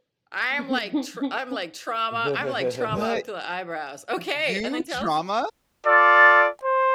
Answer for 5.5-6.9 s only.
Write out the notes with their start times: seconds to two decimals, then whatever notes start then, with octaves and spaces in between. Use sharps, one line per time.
5.85 F4 A4 D5
6.64 C5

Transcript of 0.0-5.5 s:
I'm like tr- I'm like trauma. I'm like trauma up to the eyebrows. Okay, you and then tell trauma?